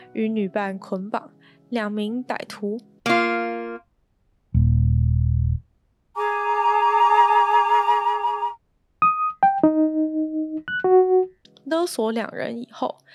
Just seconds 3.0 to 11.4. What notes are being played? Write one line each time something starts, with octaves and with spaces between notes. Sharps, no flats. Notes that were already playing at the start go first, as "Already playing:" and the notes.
A#3 F4
D#1
G#4 G#5 A#5 D6
D#6
G5
D#4
F#6
F#4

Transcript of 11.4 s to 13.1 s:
勒索两人以后，